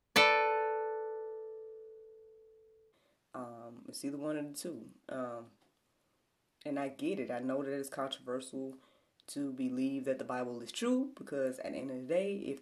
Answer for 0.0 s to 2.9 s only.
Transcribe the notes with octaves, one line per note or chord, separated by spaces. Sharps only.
A4 B4 D5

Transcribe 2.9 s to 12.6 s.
Um, it's either one of the two. Um, and I get it. I know that it's controversial to believe that the Bible is true because at the end of the day, if